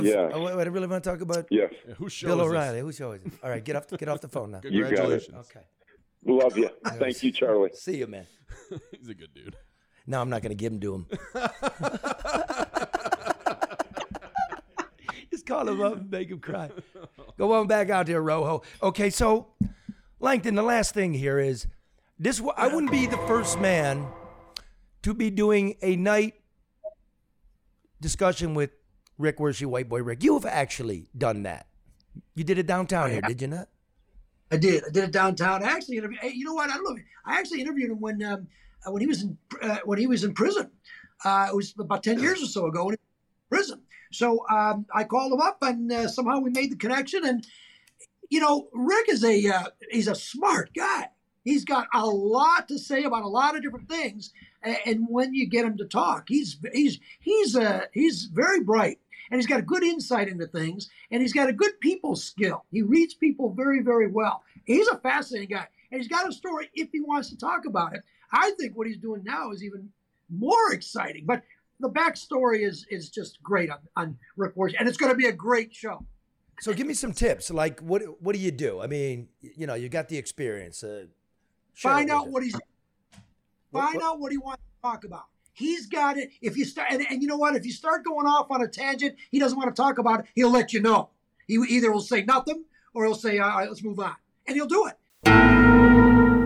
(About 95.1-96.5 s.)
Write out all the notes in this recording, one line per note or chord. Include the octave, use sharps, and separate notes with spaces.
G#1 A2 B3 A#4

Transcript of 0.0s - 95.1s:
yeah. I, I really want to talk about Yes. Yeah, whose show Bill? O'Reilly. Whose show is it? All right, get off the, get off the phone now. You got it. Congratulations. Okay, Love you. Thank you, Charlie. see you, man. He's a good dude. No, I'm not going to give him to him. Just call him up and make him cry. Go on back out there, Rojo. Okay, so Langton, the last thing here is this. I wouldn't be the first man to be doing a night discussion with Rick Wershe, White Boy Rick. You have actually done that. You did it downtown here, did you not? I did. I did it downtown. I actually interviewed. You know what? I don't know. I actually interviewed him when um, uh, when he was in uh, when he was in prison. Uh, it was about ten years or so ago in prison. So um, I called him up, and uh, somehow we made the connection. And you know, Rick is a uh, he's a smart guy. He's got a lot to say about a lot of different things. And when you get him to talk, he's he's he's uh, he's very bright and he's got a good insight into things and he's got a good people skill. He reads people very very well. He's a fascinating guy and he's got a story if he wants to talk about it. I think what he's doing now is even more exciting. But the backstory is is just great on, on Rick Warsh, and it's going to be a great show. So give me some tips. Like, what what do you do? I mean, you know, you got the experience. Uh, Find out what he's find out what he wants to talk about. He's got it. If you start, and, and you know what? If you start going off on a tangent, he doesn't want to talk about it. He'll let you know. He either will say nothing or he'll say, "All right, let's move on," and he'll do it.